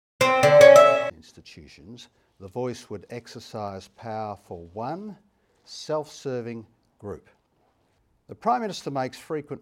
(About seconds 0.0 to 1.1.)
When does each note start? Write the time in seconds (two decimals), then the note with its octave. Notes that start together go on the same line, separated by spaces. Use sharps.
0.21 C4
0.43 D3
0.61 C#4
0.76 E5